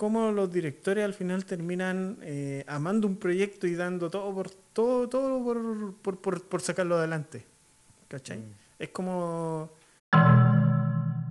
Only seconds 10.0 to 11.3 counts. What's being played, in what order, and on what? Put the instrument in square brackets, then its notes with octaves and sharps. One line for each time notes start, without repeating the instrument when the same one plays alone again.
[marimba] B2 D#3 E3 G#3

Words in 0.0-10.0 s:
cómo los directores al final terminan eh, amando un proyecto y dando todo por todo, todo por, por, por- por sacarlo adelante. ¿Cachai? Es como